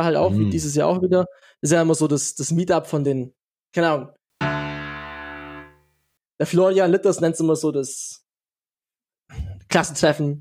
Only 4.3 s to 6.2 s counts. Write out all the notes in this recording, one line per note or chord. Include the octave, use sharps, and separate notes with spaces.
D2 D3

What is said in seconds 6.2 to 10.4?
der Florian Litters nennt es immer so das Klassentreffen,